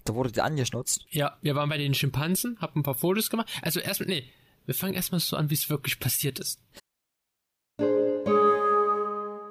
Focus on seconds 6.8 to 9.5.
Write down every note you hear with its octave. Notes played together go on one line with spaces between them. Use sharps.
D4 G#4 C5
G#3 G#4 C#5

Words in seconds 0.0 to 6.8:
Da wurde der angeschnutzt. Ja, wir waren bei den Schimpansen, haben ein paar Fotos gemacht. Also erstmal, nee, wir fangen erstmal so an, wie es wirklich passiert ist.